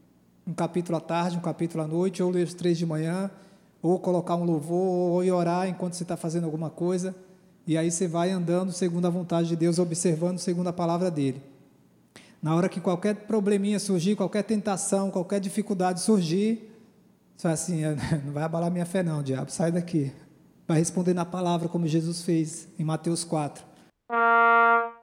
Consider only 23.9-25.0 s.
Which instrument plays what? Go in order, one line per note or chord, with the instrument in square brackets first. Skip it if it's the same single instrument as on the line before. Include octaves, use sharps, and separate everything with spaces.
[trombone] A#3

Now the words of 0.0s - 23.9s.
um capítulo à tarde, um capítulo à noite, ou ler os três de manhã, ou colocar um louvor, ou ir orar enquanto você está fazendo alguma coisa. E aí você vai andando segundo a vontade de Deus, observando segundo a palavra dele. Na hora que qualquer probleminha surgir, qualquer tentação, qualquer dificuldade surgir, você vai assim, não vai abalar minha fé não, diabo, sai daqui. Vai responder na palavra como Jesus fez em Mateus 4.